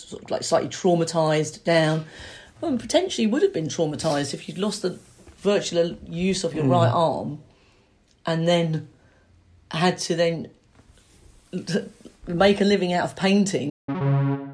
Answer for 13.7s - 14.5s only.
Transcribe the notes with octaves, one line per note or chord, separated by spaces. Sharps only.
C#3
F#3
C#3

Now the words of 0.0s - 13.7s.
sort of like slightly traumatized down, and potentially would have been traumatized if you'd lost the virtual use of your right arm, and then had to then make a living out of painting,